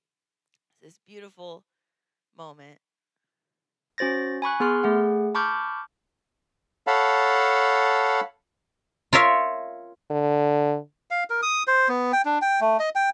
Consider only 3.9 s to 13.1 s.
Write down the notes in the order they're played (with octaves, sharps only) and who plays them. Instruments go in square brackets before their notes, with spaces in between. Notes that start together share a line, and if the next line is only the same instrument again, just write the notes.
[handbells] C#4 F#4 C5 A6 A#6
G#5 B5 C#6 F#6
B3 G#4 C6 F6
A3 G#4 F#5
A5 B5 C#6 D6 F6 G6
[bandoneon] A4 C#5 F5 F#5 A5 B5
[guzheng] F4 A#4 C#5 E5 F5
[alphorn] D3
[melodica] F5
A#4
D#6
C5
B3
G5
D4
G5
A3
D#5
G5